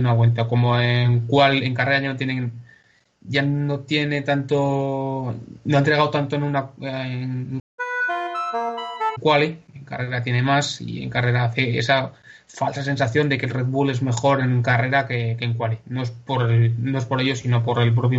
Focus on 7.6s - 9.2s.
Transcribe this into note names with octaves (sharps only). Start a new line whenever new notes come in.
B4
F4
E6
A#3
B5
A4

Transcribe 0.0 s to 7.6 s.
una vuelta, como en cual en carrera ya no tienen ya no tiene tanto no ha entregado tanto en una en